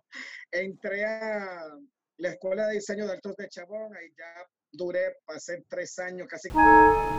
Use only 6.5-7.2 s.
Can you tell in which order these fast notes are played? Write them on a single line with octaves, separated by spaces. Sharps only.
D#4 G#5 A4